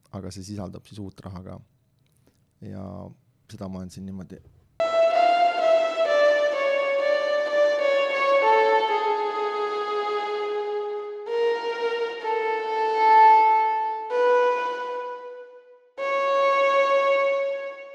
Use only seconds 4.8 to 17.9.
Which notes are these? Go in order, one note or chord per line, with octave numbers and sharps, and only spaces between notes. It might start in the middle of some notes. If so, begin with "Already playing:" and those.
Already playing: E5
F5
E5
D5
C#5
D5
D5
C#5
C#5
A4
G#4
A#4
A4
B4
C#5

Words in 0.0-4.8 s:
aga see sisaldab siis uut raha ka. ja seda ma olen siin niimoodi